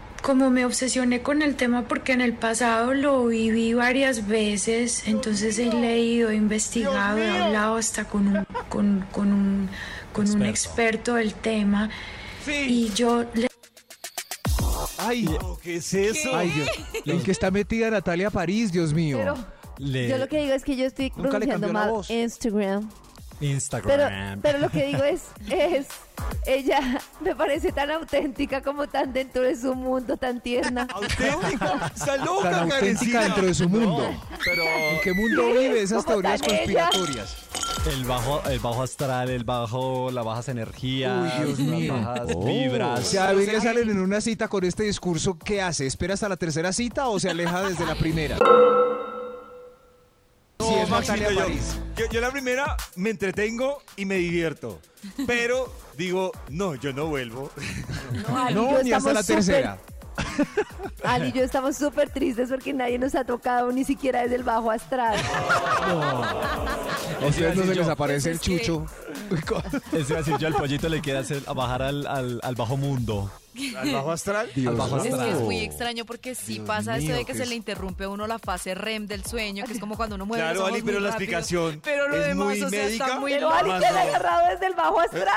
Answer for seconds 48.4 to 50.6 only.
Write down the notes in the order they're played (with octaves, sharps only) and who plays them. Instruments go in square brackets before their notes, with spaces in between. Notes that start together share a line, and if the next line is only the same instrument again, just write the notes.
[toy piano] B4 E6